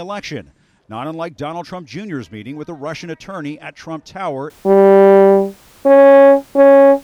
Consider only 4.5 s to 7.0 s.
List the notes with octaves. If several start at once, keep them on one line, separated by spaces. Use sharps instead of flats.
G3
C#4
C#4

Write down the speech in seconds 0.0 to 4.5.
election, not unlike Donald Trump Jr.'s meeting with a Russian attorney at Trump Tower